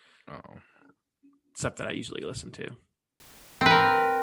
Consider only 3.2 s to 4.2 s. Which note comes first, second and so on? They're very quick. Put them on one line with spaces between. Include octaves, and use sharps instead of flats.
C4 B4 A#4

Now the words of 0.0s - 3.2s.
Oh, Stuff that I usually listen to.